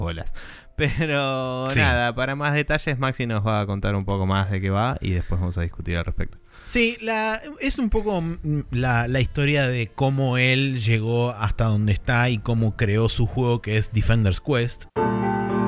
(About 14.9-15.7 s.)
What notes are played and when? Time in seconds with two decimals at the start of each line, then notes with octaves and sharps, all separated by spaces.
14.96 C2 A#2 G3 A4
15.22 G4
15.49 A#2 G3